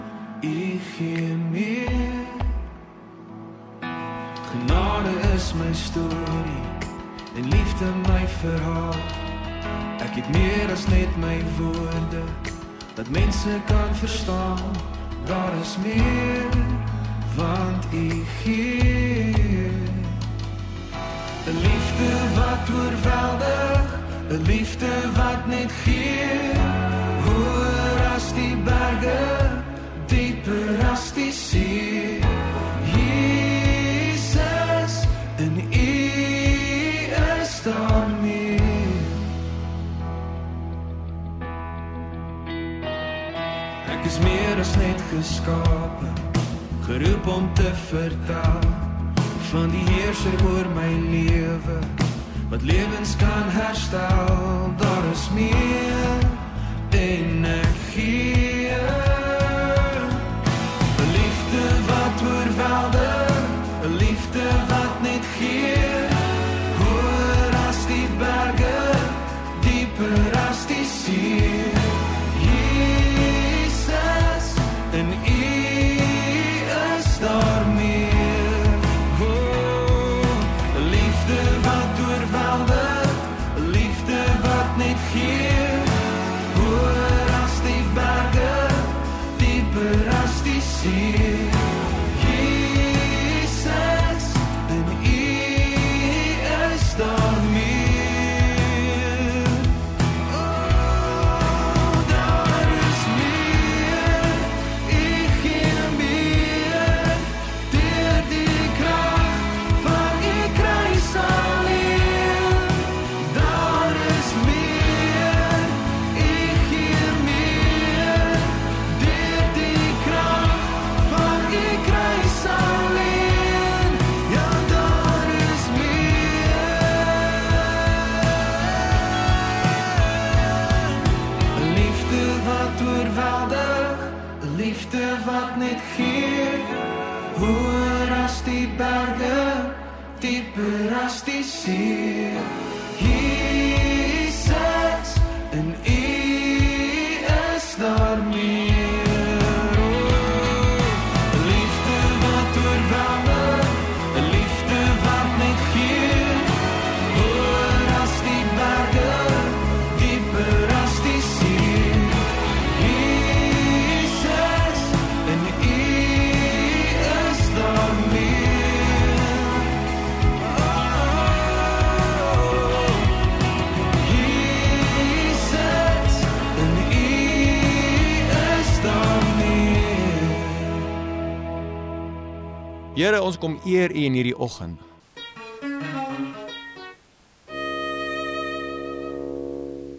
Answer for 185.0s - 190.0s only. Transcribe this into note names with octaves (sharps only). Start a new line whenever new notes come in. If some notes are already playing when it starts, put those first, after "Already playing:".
A#4
A3
C#4
D3
C4
C3
G#3
A#4
F#4
C#2 D#5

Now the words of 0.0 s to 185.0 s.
U gee meer. Genade is my storie en liefde my verhaal. Ek het meer as net my woorde dat mense kan verstaan. Daar is meer want u gee 'n liefde wat oorweldig 'n liefde wat net gee hoër as die berge dieper as die see. Jesus en u is daar meer. Ek is meer as net geskape geroep om te vertel van die heerser oor my lewe. Wat lewens kan herstel daar is meer en Here, ons kom eer U in hierdie oggend.